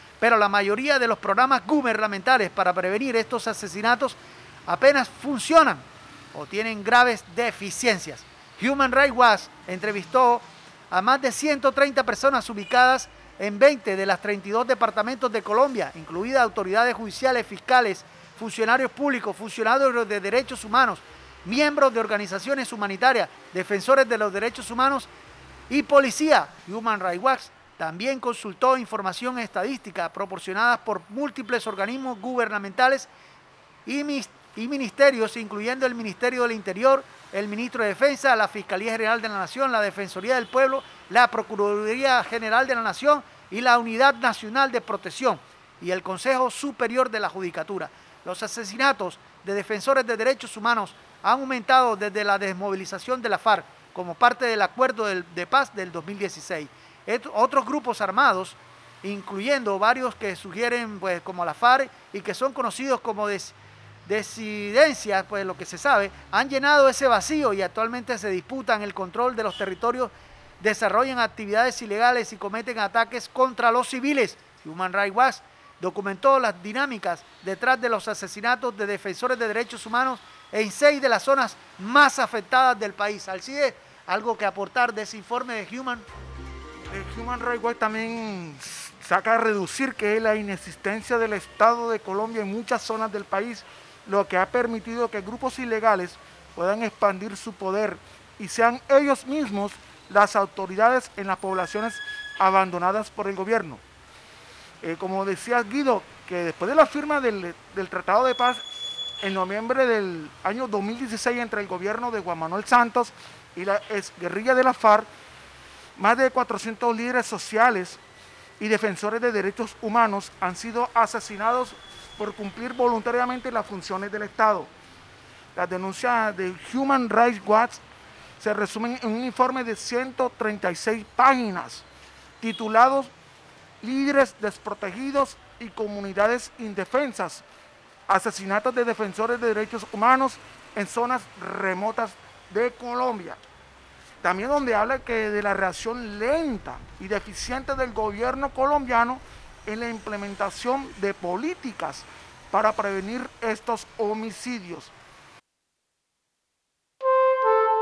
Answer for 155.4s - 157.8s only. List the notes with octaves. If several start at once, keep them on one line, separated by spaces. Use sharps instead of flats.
C5
A4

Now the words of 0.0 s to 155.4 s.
pero la mayoría de los programas gubernamentales para prevenir estos asesinatos apenas funcionan o tienen graves deficiencias. Human Rights Watch entrevistó a más de 130 personas ubicadas en 20 de las 32 departamentos de Colombia, incluidas autoridades judiciales, fiscales, funcionarios públicos, funcionarios de derechos humanos, miembros de organizaciones humanitarias, defensores de los derechos humanos y policía. Human Rights Watch también consultó información estadística proporcionada por múltiples organismos gubernamentales y, y ministerios, incluyendo el Ministerio del Interior, el Ministro de Defensa, la Fiscalía General de la Nación, la Defensoría del Pueblo, la Procuraduría General de la Nación y la Unidad Nacional de Protección y el Consejo Superior de la Judicatura. Los asesinatos de defensores de derechos humanos han aumentado desde la desmovilización de la FARC como parte del acuerdo de paz del 2016. Et- otros grupos armados incluyendo varios que sugieren, pues, como la FARC y que son conocidos como des- disidencias, pues lo que se sabe, han llenado ese vacío y actualmente se disputan el control de los territorios, desarrollan actividades ilegales y cometen ataques contra los civiles. Human Rights Watch documentó las dinámicas detrás de los asesinatos de defensores de derechos humanos en seis de las zonas más afectadas del país. Alcide, algo que aportar de ese informe de Human El Human Rights Watch también saca a reducir que es la inexistencia del Estado de Colombia en muchas zonas del país, lo que ha permitido que grupos ilegales puedan expandir su poder y sean ellos mismos las autoridades en las poblaciones abandonadas por el gobierno. Eh, como decía Guido, que después de la firma del, del Tratado de Paz en noviembre del año 2016 entre el gobierno de Juan Manuel Santos y la guerrilla de la FARC, más de 400 líderes sociales y defensores de derechos humanos han sido asesinados por cumplir voluntariamente las funciones del Estado. Las denuncias de Human Rights Watch se resumen en un informe de 136 páginas titulados Líderes desprotegidos y comunidades indefensas, asesinatos de defensores de derechos humanos en zonas remotas de Colombia. También donde habla que de la reacción lenta y deficiente del gobierno colombiano en la implementación de políticas para prevenir estos homicidios.